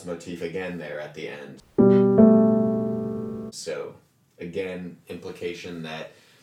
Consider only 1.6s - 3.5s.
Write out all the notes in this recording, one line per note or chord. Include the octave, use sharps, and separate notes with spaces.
B2 G3
A3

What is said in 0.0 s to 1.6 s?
motif again there at the end.